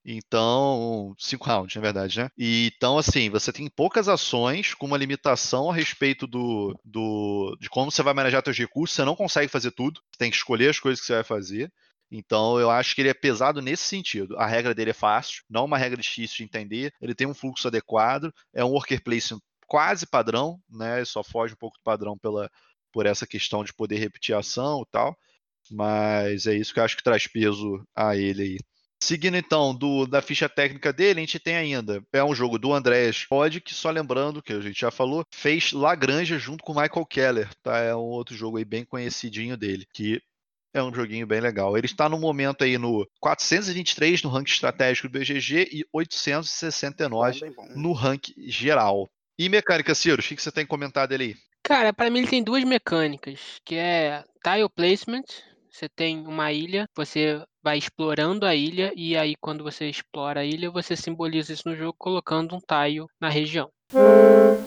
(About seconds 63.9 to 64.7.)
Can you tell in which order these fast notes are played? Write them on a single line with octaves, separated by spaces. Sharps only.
C4 G#3 A3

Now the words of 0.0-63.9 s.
Então, cinco rounds, na verdade, né? E, então, assim, você tem poucas ações com uma limitação a respeito do, do de como você vai manejar seus recursos. Você não consegue fazer tudo. Você tem que escolher as coisas que você vai fazer. Então eu acho que ele é pesado nesse sentido. A regra dele é fácil, não uma regra difícil de entender. Ele tem um fluxo adequado, é um worker placement quase padrão, né? Só foge um pouco do padrão pela, por essa questão de poder repetir a ação e tal. Mas é isso que eu acho que traz peso a ele aí. Seguindo então do, da ficha técnica dele, a gente tem ainda. É um jogo do Andrés Odd, que só lembrando, que a gente já falou, fez Lagrange junto com Michael Keller, tá? É um outro jogo aí bem conhecidinho dele, que é um joguinho bem legal. Ele está no momento aí no 423 no ranking estratégico do BGG e 869 no ranking geral. E mecânica, Ciro, o que você tem comentado dele aí? Cara, para mim ele tem duas mecânicas, que é tile placement. Você tem uma ilha, você vai explorando a ilha e aí quando você explora a ilha, você simboliza isso no jogo colocando um tile na região.